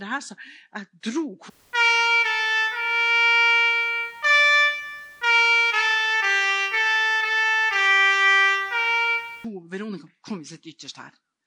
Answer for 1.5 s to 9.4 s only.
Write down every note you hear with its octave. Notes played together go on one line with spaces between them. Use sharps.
A#4
A4
A#4
D5
A#4
A4
G4
A4
A4
G4
A#4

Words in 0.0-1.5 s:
det her. Så jeg dro